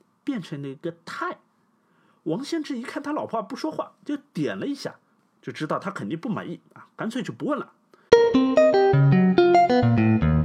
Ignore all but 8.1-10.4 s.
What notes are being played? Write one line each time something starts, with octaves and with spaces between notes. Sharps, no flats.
A#4
C4
D#5
G4
C#3
F#3
F4
F5
B3
A#2
A2
D#2